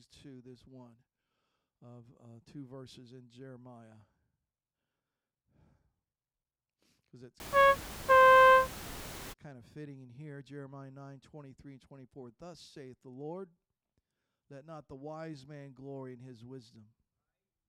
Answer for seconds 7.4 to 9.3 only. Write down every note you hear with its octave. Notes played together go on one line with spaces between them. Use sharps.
C#5
C5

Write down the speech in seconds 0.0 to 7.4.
two this one of uh, two verses in jeremiah because it's